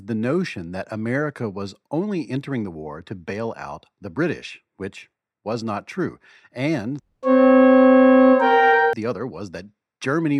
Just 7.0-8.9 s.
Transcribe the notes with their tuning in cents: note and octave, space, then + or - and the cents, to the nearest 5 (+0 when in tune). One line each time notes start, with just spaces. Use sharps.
C4 -20 C#5 -20
A#4 +0 G5 -5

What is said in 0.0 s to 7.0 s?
the notion that America was only entering the war to bail out the British, which was not true. And